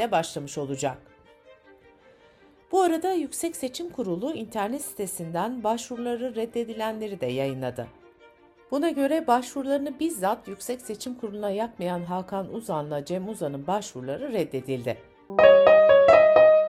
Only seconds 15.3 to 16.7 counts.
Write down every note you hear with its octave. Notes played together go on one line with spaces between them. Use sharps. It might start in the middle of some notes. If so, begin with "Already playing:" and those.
Already playing: G3
D#5
C#5
D#5
C#5
E5
D#5
D#5